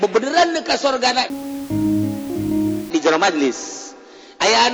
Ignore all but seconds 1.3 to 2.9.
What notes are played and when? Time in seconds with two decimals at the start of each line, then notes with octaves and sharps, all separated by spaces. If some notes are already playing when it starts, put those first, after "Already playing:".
Already playing: C#4
1.70 G#1 G#2 G#3 D#4
2.03 C#4
2.30 F4
2.35 G#1 G#2 G#3 D#4
2.51 D#4
2.68 F4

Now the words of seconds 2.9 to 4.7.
di jero majelis. ayaah